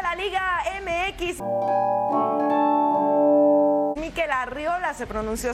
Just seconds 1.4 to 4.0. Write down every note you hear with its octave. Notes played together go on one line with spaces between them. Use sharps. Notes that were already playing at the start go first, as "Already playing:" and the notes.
Already playing: A#2 G3
G5
G#5
D3 F#3 A3
G#5
A5
D3 G3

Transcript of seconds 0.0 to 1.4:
la Liga MX,